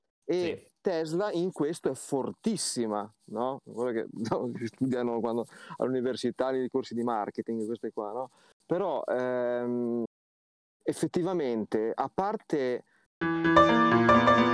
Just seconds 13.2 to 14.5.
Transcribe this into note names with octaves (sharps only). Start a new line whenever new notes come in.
E3
E3
D5 D6
A#3
A#2
D5 D6
B3
D5 D6
B3